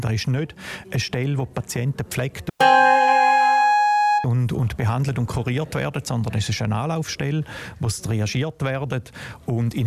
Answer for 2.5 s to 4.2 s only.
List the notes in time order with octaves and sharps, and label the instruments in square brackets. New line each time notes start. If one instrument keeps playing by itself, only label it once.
[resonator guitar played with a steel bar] C4 [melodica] G#5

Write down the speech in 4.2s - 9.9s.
und, und behandelt und kuriert werden, sondern es ist eine Anlaufstelle, wo sie reagiert werden und in